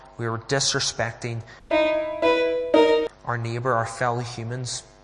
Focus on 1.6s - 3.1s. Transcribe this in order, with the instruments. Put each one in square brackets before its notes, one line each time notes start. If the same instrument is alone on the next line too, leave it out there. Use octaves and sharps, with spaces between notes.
[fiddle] D#4 [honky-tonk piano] E4
[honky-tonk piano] E4 [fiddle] B4
[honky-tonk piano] D#4 [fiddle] A#4